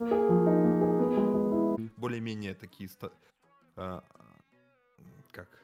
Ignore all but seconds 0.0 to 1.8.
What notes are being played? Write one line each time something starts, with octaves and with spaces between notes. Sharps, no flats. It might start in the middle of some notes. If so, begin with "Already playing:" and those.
Already playing: A#3
G#4
F3
D#4
A#3
G#4
B3
G#3
G#3
E4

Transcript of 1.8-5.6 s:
угу. более-менее такие... А, как